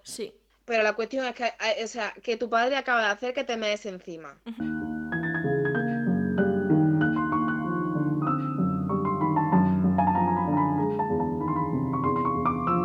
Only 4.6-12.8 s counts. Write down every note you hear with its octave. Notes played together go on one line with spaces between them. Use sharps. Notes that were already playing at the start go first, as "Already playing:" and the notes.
Already playing: D#2 F#6
D#2
E3 G#6
A6
G#6
C#3
G#6
A#3 G6
F#2
G3 F#6
D#3
D#2 F#6
C6
D#2 C#6
F#6
F3
D3
D#6
C4 E6
F#2
G3 C#6
C6
D#3 B5
A5
F#2 A5
F#2
G#5
A5
F3 A#5
A#5
B5
D3
A#5
B5
G#3 A#5
A5
E2
A5
D#3 B5
C6
B5
C3
C#6
E2 C6
C6
C#6
E2
D6
F3 E6